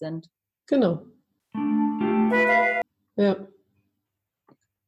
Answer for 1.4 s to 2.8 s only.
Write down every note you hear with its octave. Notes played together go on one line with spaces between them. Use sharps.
A3 D4
A3 F4 G4
B4 E5
F5